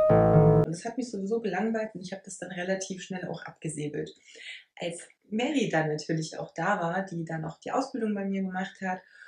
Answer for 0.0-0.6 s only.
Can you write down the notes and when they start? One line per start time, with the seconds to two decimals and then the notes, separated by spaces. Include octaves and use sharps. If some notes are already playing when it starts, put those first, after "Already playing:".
Already playing: D#5
0.09 A1
0.33 D#3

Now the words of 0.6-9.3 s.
Und es hat mich sowieso gelangweilt und ich habe das dann relativ schnell auch abgesäbelt. Als Mary dann natürlich auch da war, die dann auch die Ausbildung bei mir gemacht hat